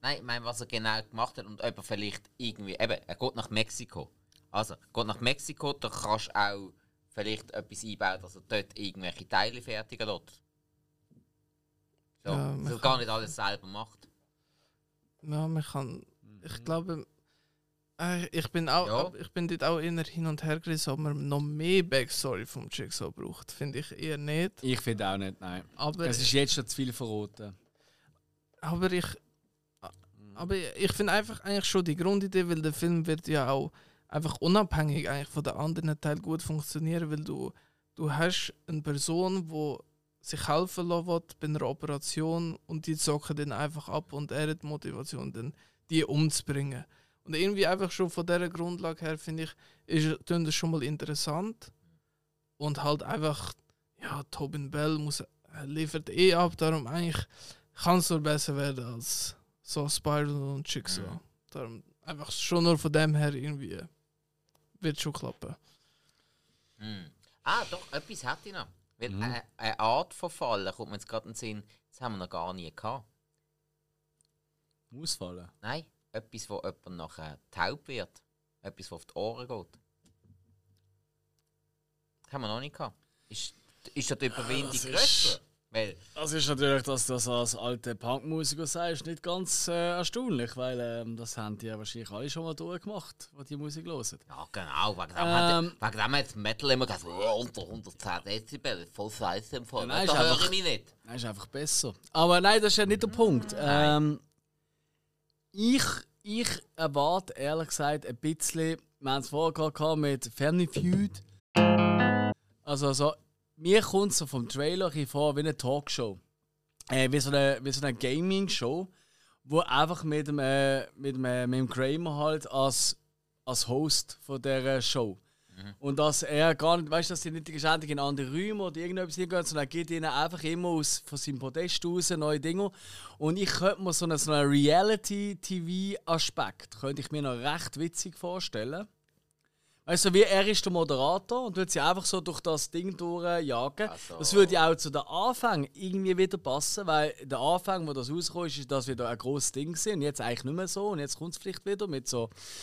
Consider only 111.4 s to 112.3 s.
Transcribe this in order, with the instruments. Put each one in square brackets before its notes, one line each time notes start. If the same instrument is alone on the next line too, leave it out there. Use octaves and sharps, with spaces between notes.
[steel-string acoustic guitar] G#2 [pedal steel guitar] F3
[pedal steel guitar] F3
B3